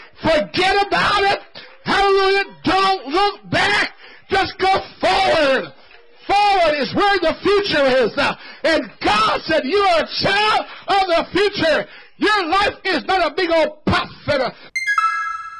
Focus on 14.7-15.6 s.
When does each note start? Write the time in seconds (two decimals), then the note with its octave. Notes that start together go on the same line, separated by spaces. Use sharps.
14.76 C7
14.87 G#6
14.98 E6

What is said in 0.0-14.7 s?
Forget about it. Hallelujah. Don't look back. Just go forward. Forward is where the future is. And God said, you are a child of the future. Your life is not a big old puff a